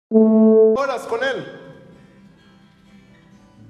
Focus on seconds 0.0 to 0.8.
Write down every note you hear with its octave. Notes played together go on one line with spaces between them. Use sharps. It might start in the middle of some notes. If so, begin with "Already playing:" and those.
A3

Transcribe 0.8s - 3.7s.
horas con Él.